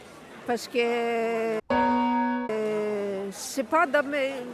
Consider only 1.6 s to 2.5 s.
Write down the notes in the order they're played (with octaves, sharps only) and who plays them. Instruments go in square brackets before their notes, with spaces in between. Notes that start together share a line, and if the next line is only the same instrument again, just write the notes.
[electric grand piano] B3 [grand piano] C#5 [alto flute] A#5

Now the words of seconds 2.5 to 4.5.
c'est pas dans mes...